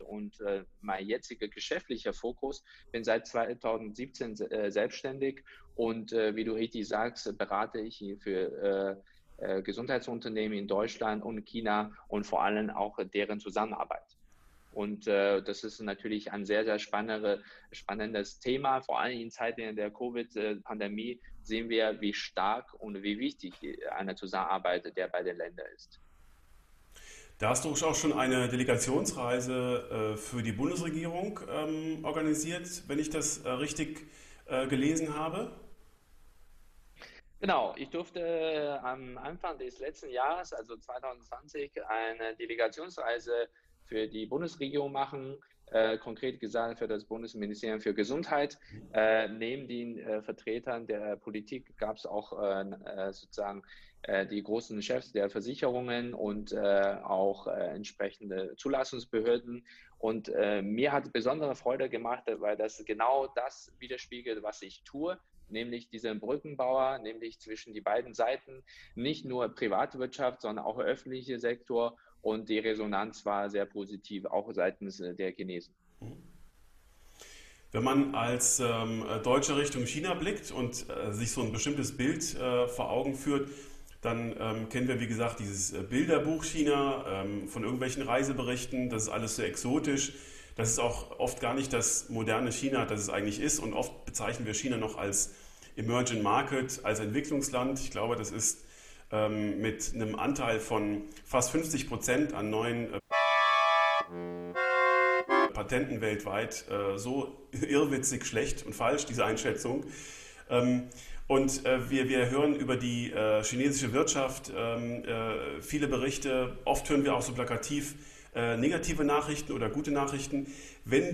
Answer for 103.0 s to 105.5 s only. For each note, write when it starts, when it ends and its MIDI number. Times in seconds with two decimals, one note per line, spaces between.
103.12 104.00 74
103.12 104.00 76
103.12 104.00 80
103.12 104.00 83
103.12 104.00 85
103.12 104.00 86
104.05 104.51 41
104.55 105.20 66
104.55 105.20 72
104.55 105.20 77
105.30 105.45 61
105.30 105.45 64
105.30 105.45 65
105.30 105.45 67
105.30 105.45 73
105.30 105.45 84